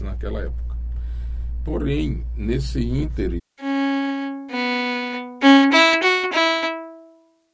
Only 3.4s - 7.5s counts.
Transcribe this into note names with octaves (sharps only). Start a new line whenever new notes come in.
C#4
B3
C#4
E4
F#4
E4